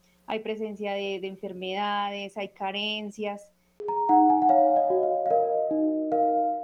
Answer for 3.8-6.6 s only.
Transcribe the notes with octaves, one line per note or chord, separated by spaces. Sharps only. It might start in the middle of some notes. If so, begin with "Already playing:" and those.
Already playing: G#4
A#5
D#4 F#5
G#5
F#5
C#5 F5
D#5
F#4
F5
F5
A#4 D#5
D#4
A#4 F5